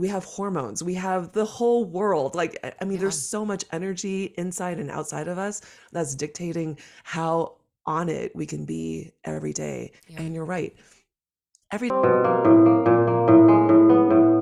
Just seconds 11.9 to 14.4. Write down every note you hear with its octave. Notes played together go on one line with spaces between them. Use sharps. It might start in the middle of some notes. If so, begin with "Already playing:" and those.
Already playing: G3 C4
B2
A#3
A2
A#3
A#2
A#3
A2
G#3
A2
B3
A2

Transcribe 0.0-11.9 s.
we have hormones, we have the whole world. Like, I mean, yeah, there's so much energy inside and outside of us that's dictating how on it we can be every day. yeah, And you're right, every